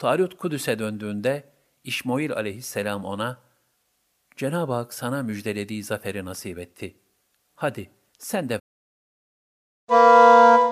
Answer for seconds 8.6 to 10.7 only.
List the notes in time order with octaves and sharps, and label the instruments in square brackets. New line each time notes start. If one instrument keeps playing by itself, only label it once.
[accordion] A#3 [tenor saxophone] B4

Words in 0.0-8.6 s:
Talut Kudüs'e döndüğünde İşmoil aleyhisselam ona, Cenab-ı Hak sana müjdelediği zaferi nasip etti. Hadi sen de